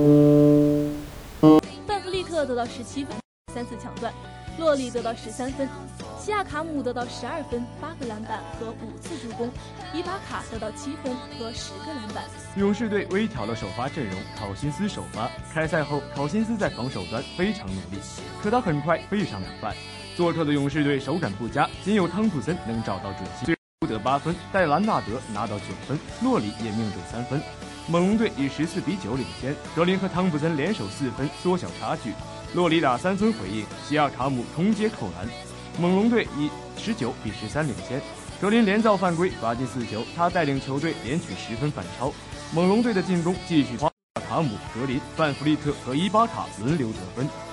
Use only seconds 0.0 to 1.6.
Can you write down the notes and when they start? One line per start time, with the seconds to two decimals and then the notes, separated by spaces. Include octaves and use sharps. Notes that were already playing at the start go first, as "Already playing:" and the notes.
Already playing: D3
1.43 D#3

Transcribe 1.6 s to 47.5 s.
范弗利特得到十七分、三次抢断，洛里得到十三分。西亚卡姆得到十二分、八个篮板和五次助攻，伊巴卡得到七分和十个篮板。勇士队微调了首发阵容，考辛斯首发。开赛后，考辛斯在防守端非常努力，可他很快背上两犯。做客的勇士队手感不佳，仅有汤普森能找到准心，最得八分，戴兰纳德拿到九分，洛里也命中三分。猛龙队以十四比九领先，格林和汤普森联手四分缩小差距，洛里打三分回应，西亚卡姆重接扣篮。猛龙队以十九比十三领先，格林连造犯规罚进四球，他带领球队连取十分反超。猛龙队的进攻继续，卡姆、格林、范弗利特和伊巴卡轮流得分。